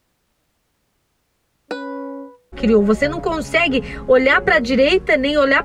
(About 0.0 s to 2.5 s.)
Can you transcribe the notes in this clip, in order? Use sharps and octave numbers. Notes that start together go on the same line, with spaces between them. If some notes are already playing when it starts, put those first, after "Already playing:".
C#4 B4